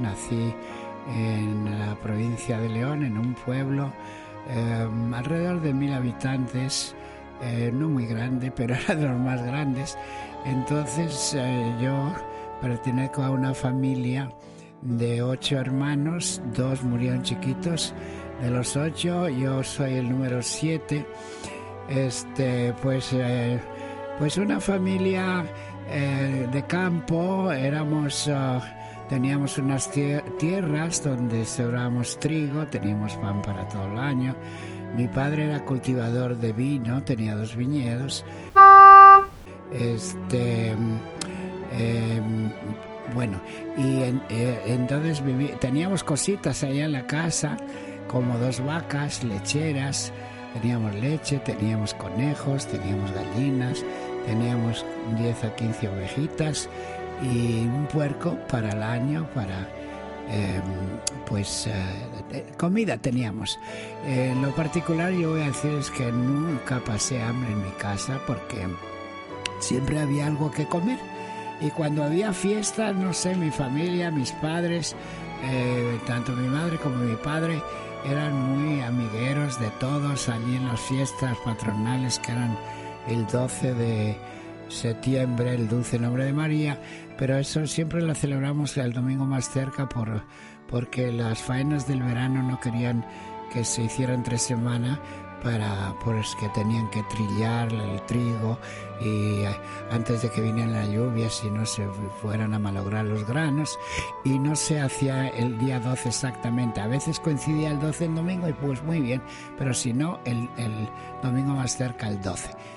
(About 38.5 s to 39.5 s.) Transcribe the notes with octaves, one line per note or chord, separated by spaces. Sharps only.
G4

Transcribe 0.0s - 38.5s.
Nací en la provincia de León, en un pueblo alrededor de mil habitantes, no muy grande, pero era de los más grandes. Entonces yo Pertenezco a una familia de ocho hermanos, dos murieron chiquitos. De los ocho, yo soy el número siete. Este, pues, eh, pues una familia eh, de campo. Éramos, ah, teníamos unas tierras donde sembrábamos trigo, teníamos pan para todo el año. Mi padre era cultivador de vino, tenía dos viñedos.